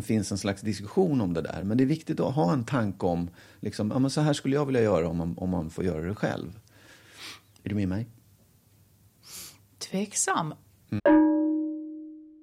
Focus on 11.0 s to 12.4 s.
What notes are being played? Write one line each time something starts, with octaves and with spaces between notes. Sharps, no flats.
D#4 F4 D5